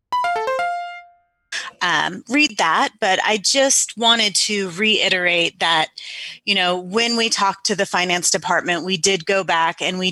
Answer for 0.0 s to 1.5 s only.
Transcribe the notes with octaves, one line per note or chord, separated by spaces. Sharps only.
B5
F5
A4
C5
F5